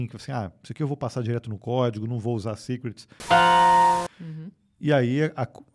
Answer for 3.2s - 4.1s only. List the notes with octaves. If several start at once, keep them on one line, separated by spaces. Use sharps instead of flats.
F3 F5 F#5 A#5